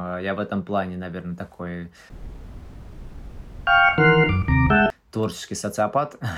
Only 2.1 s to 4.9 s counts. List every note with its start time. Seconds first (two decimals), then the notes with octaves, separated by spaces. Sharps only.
3.67 F5 G5 C#6 F6
3.98 D#3 E3 A#4 F#5 C6 F6
4.29 F#2 D6
4.48 D#2 C3 A#5 D6
4.70 G#3 E5 F#5 A5 E6 G6